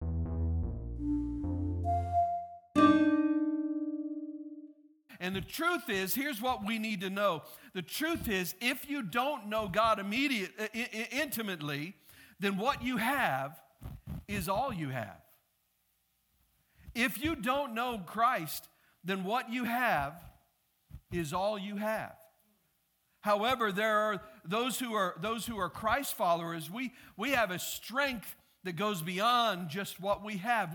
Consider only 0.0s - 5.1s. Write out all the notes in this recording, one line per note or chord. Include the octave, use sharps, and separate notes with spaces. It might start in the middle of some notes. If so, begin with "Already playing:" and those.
E2
E2
A#1
D4
F2
F5
D4 D#4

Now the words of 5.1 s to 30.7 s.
And the truth is, here's what we need to know. The truth is, if you don't know God immediate, uh, intimately, then what you have is all you have. If you don't know Christ, then what you have is all you have. However, there are those who are those who are Christ followers, we, we have a strength that goes beyond just what we have.